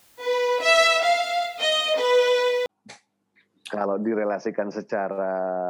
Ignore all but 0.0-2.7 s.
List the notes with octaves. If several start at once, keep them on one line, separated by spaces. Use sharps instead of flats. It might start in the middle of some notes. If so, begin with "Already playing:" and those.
B4
E5
F5
D#5
B4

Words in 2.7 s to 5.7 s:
Kalau direlasikan secara